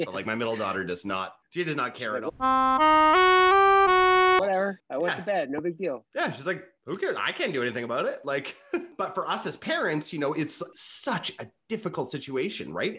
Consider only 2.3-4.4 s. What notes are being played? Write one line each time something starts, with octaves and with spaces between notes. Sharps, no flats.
C4
D#4
F#4
G4
F#4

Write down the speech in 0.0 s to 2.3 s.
But like my middle daughter does not she does not care at like, all.